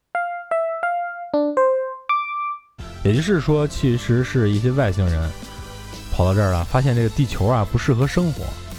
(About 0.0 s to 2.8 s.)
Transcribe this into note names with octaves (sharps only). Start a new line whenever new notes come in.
F5
E5
F5
D4
C5
D6